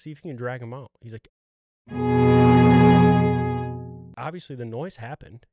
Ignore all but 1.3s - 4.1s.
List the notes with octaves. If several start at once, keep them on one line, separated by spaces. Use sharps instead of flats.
F2 B2 G#4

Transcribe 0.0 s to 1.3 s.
See if you can drag them out. He's like,